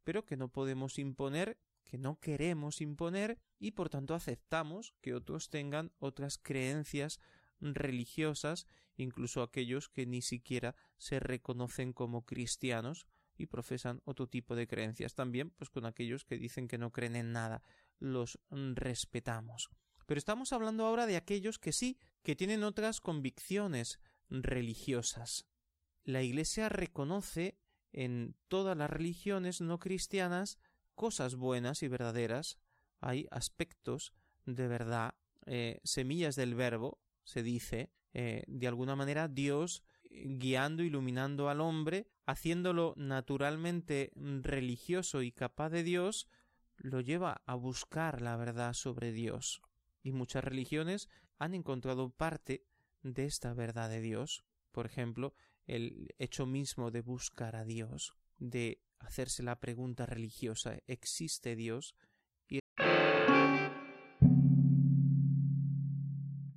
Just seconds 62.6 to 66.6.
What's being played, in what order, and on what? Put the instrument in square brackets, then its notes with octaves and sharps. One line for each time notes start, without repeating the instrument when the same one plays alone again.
[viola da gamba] D#3 F3 C#4 [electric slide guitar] A4 C5 C#5
[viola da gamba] D3 G4 [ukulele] C#4
[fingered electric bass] C#3 F3 B3 C4